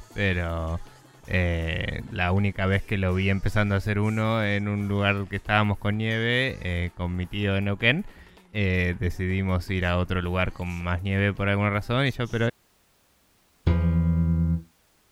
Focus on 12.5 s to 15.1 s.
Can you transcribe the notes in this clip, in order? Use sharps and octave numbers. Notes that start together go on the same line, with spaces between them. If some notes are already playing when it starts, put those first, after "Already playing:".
E2 E3 F3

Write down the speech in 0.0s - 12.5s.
Pero eh, la única vez que lo vi empezando a hacer uno en un lugar que estábamos con nieve, con mi tío en Neuquén. Eh, decidimos ir a otro lugar con más nieve por alguna razón y yo, pero